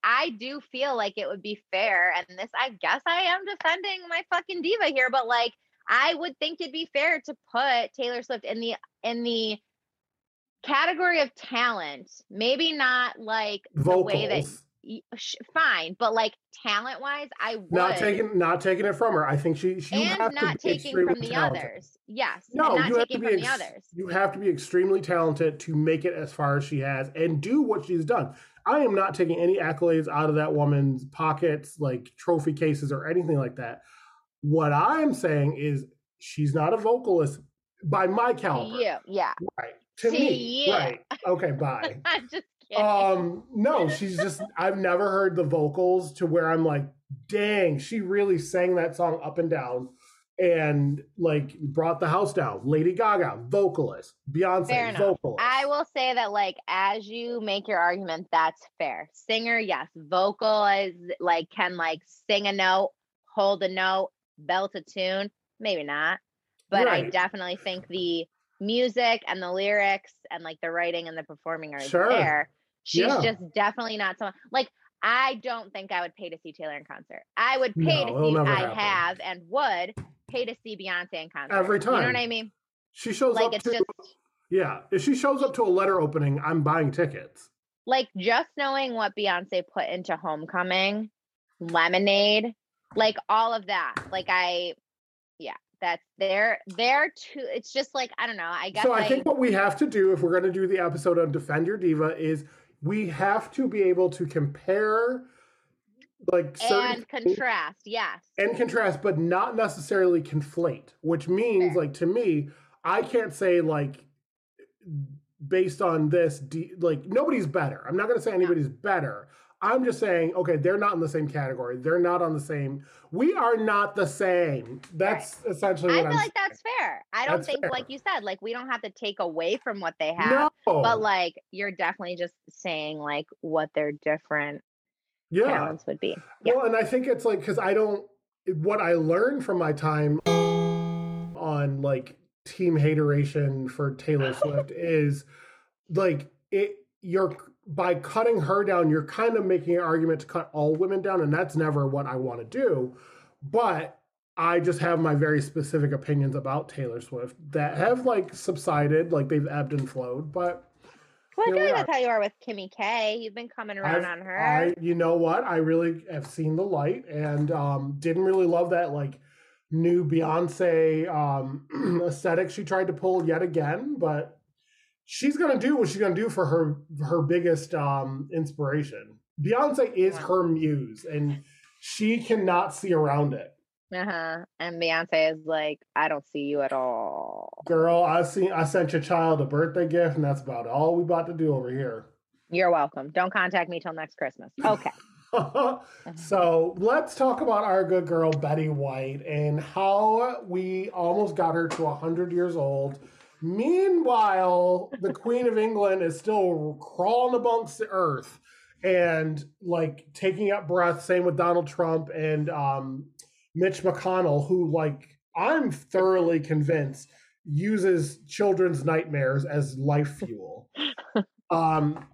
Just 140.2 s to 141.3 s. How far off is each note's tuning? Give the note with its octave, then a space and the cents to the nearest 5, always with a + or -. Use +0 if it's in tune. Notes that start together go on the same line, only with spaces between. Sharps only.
E3 +40 G#4 -35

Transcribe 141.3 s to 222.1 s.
on like team hateration for Taylor Swift is like it. You're by cutting her down, you're kind of making an argument to cut all women down, and that's never what I want to do. But I just have my very specific opinions about Taylor Swift that have like subsided, like they've ebbed and flowed. But Well, I feel like that's how you are with Kimmy K. You've been coming around I've- on her. I, you know what? I really have seen the light and um, didn't really love that like new Beyonce um, aesthetic she tried to pull yet again, but she's gonna do what she's gonna do for her her biggest um, inspiration. Beyonce is Yeah. her muse, and she cannot see around it. Uh-huh. And Beyonce is like, I don't see you at all. Girl, I seen I sent your child a birthday gift, and that's about all we about to do over here. You're welcome. Don't contact me till next Christmas. Okay. so let's talk about our good girl Betty White and how we almost got her to 100 years old. Meanwhile, the Queen of England is still crawling amongst the earth and like taking up breath. Same with Donald Trump and um, Mitch McConnell, who like I'm thoroughly convinced uses children's nightmares as life fuel. Um,